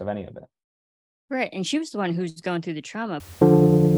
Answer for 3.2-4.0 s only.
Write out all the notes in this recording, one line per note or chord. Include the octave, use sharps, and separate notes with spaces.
D3 F3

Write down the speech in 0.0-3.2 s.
of any of it. Right and she was the one who's going through the trauma